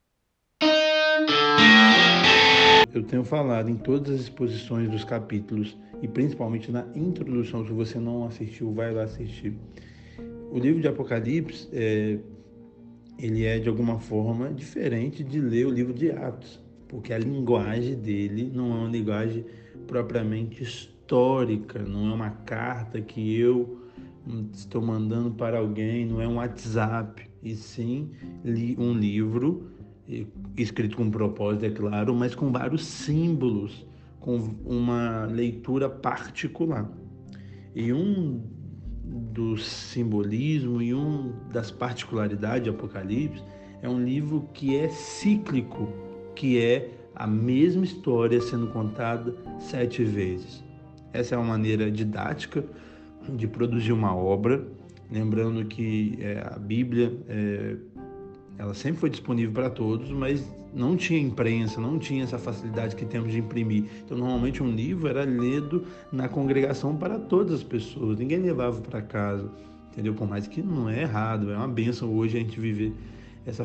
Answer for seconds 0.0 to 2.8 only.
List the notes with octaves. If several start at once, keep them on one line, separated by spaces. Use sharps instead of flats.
D#4
D3
A2 A#3
F3 G4
E2 B3 C4 A4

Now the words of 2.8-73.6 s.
eu, tenho falado em todas as exposições dos capítulos e principalmente na introdução, se você não assistiu, vai lá assistir. O livro de Apocalipse, é, ele é de alguma forma diferente de ler o livro de Atos, porque a linguagem dele não é uma linguagem propriamente histórica, não é uma carta que eu estou mandando para alguém, não é um WhatsApp, e sim um livro escrito com propósito, é claro, mas com vários símbolos, com uma leitura particular. E um dos simbolismos e um das particularidades de Apocalipse é um livro que é cíclico, que é a mesma história sendo contada sete vezes. Essa é uma maneira didática de produzir uma obra, lembrando que é, a Bíblia é, ela sempre foi disponível para todos, mas não tinha imprensa, não tinha essa facilidade que temos de imprimir. Então, normalmente um livro era lido na congregação para todas as pessoas, ninguém levava para casa, entendeu? Por mais que não é errado, é uma benção hoje a gente viver essa